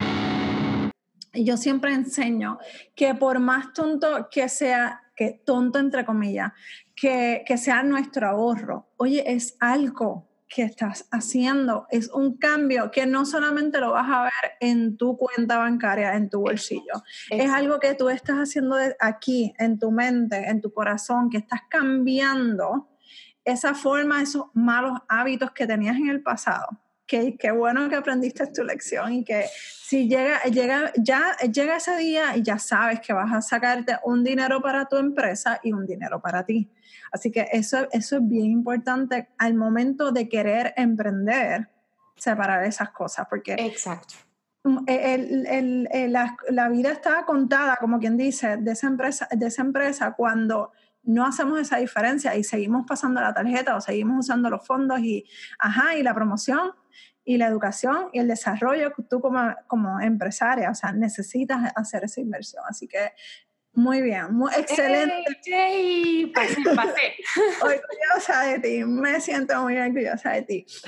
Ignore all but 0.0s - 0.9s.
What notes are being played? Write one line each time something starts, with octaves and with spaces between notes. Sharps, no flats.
G#3 A3 B3 C#4 D#4 F#4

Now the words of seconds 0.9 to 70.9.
yo siempre enseño que por más tonto que sea, que tonto entre comillas, que, que sea nuestro ahorro, oye, es algo que estás haciendo. Es un cambio que no solamente lo vas a ver en tu cuenta bancaria, en tu bolsillo. Es algo que tú estás haciendo aquí, en tu mente, en tu corazón, que estás cambiando esa forma, esos malos hábitos que tenías en el pasado. Qué, qué bueno que aprendiste tu lección y que si llega, llega, ya llega ese día y ya sabes que vas a sacarte un dinero para tu empresa y un dinero para ti. Así que eso, eso es bien importante al momento de querer emprender, separar esas cosas, porque Exacto. mm, la, vida está contada, como quien dice, de esa empresa, de esa empresa cuando no hacemos esa diferencia y seguimos pasando la tarjeta o seguimos usando los fondos y, ajá, y la promoción y la educación y el desarrollo, tú como, como empresaria, o sea, necesitas hacer esa inversión. Así que muy bien, muy excelente. Pasé, pasé. orgullosa de ti, me siento muy orgullosa de ti.